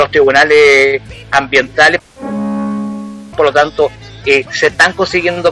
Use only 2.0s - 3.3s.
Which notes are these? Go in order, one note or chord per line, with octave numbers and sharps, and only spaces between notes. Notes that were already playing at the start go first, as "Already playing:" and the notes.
G#3 C#4